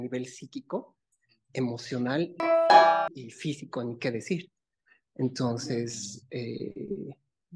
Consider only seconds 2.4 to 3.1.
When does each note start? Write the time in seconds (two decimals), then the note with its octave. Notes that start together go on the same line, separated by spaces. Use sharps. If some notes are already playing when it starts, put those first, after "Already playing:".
Already playing: E4 E5
2.70 E3 G3 G#5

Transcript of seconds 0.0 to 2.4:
nivel psíquico, emocional